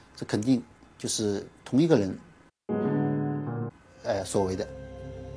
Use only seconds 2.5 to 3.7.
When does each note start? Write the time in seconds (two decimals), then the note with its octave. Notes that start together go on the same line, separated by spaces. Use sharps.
2.69 A2 F#3 G#3 B3
2.85 D3
3.47 A#2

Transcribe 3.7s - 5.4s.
呃所为的。